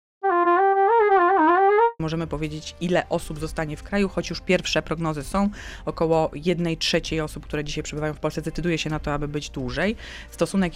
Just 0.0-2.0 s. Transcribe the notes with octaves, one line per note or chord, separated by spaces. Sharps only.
G4
F4
F4
G4
G4
A#4
G#4
G4
F4
G4
D#4
F4
G4
G#4
A#4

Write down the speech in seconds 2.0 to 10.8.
możemy powiedzieć, ile osób zostanie w kraju, choć już pierwsze prognozy są. Około 1 trzeciej osób, które dzisiaj przebywają w Polsce, decyduje się na to, aby być dłużej. Stosunek